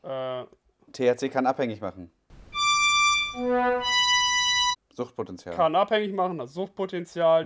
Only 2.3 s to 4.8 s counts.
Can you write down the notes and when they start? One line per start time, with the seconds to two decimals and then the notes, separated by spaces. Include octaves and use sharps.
2.54 D6
3.36 B3
3.81 B5